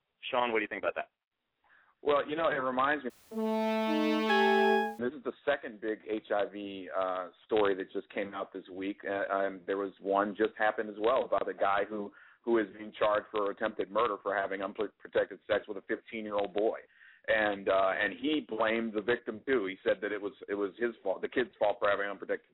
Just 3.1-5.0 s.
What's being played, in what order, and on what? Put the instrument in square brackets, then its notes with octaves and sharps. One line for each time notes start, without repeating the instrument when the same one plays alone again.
[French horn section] A3
[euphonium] D#4
[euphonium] G4 [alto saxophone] G#5